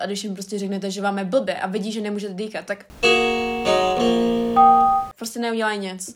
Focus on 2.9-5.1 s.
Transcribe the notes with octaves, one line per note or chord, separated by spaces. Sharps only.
A#3 F#4 G#4 E7
F#3 G#3 D#4
A#1 A#3
G5 D#6